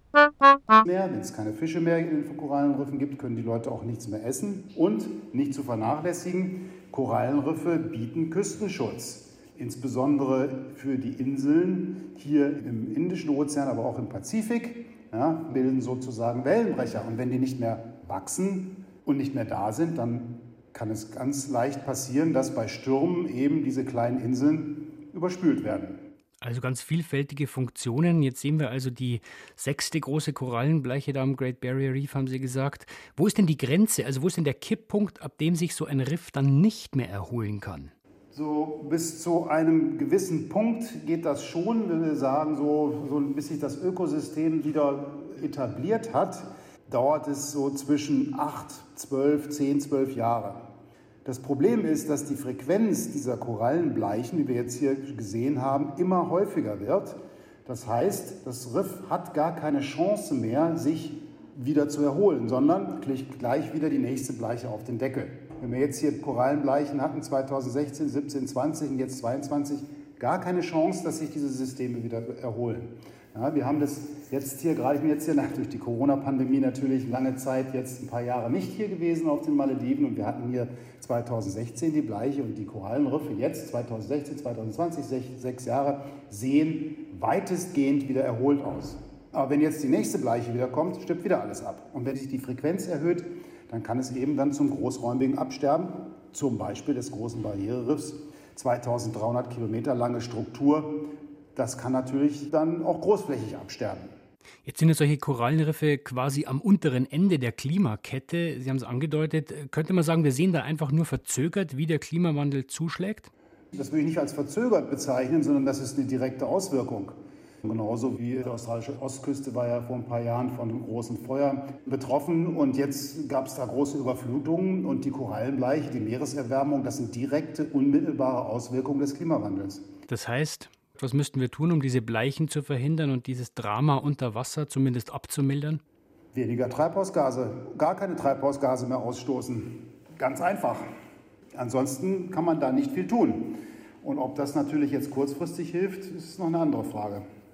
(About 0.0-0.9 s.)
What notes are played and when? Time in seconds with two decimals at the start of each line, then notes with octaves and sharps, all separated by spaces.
0.15 D4
0.42 C#4
0.70 A3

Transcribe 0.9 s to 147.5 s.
mehr. Wenn es keine Fische mehr in den Korallenriffen gibt, können die Leute auch nichts mehr essen. Und nicht zu vernachlässigen, Korallenriffe bieten Küstenschutz. Insbesondere für die Inseln hier im Indischen Ozean, aber auch im Pazifik, ja, bilden sozusagen Wellenbrecher. Und wenn die nicht mehr wachsen, und nicht mehr da sind, dann kann es ganz leicht passieren, dass bei Stürmen eben diese kleinen Inseln überspült werden. Also ganz vielfältige Funktionen. Jetzt sehen wir also die sechste große Korallenbleiche da am Great Barrier Reef, haben Sie gesagt. Wo ist denn die Grenze? Also wo ist denn der Kipppunkt, ab dem sich so ein Riff dann nicht mehr erholen kann? So bis zu einem gewissen Punkt geht das schon, wenn wir sagen, so, so bis sich das Ökosystem wieder etabliert hat, dauert es so zwischen 8, 12, 10, 12 Jahre. Das Problem ist, dass die Frequenz dieser Korallenbleichen, die wir jetzt hier gesehen haben, immer häufiger wird. Das heißt, das Riff hat gar keine Chance mehr, sich wieder zu erholen, sondern kriegt gleich wieder die nächste Bleiche auf den Deckel. Wenn wir jetzt hier Korallenbleichen hatten, 2016, 17, 20 und jetzt 22, gar keine Chance, dass sich diese Systeme wieder erholen. Ja, wir haben das jetzt hier, gerade ich bin jetzt hier nach, durch die Corona-Pandemie natürlich lange Zeit, jetzt ein paar Jahre nicht hier gewesen auf den Malediven und wir hatten hier 2016 die Bleiche und die Korallenriffe jetzt 2016, 2020, sech, sechs Jahre, sehen weitestgehend wieder erholt aus. Aber wenn jetzt die nächste Bleiche wieder kommt, stirbt wieder alles ab. Und wenn sich die Frequenz erhöht, dann kann es eben dann zum großräumigen Absterben, zum Beispiel des großen Barriereriffs, 2300 Kilometer lange Struktur, das kann natürlich dann auch großflächig absterben. Jetzt sind ja solche Korallenriffe quasi am unteren Ende der Klimakette. Sie haben es angedeutet. Könnte man sagen, wir sehen da einfach nur verzögert, wie der Klimawandel zuschlägt? Das würde ich nicht als verzögert bezeichnen, sondern das ist eine direkte Auswirkung. Genauso wie die australische Ostküste war ja vor ein paar Jahren von einem großen Feuer betroffen und jetzt gab es da große Überflutungen und die Korallenbleiche, die Meereserwärmung, das sind direkte, unmittelbare Auswirkungen des Klimawandels. Das heißt, was müssten wir tun, um diese Bleichen zu verhindern und dieses Drama unter Wasser zumindest abzumildern? Weniger Treibhausgase, gar keine Treibhausgase mehr ausstoßen. Ganz einfach. Ansonsten kann man da nicht viel tun. Und ob das natürlich jetzt kurzfristig hilft, ist noch eine andere Frage.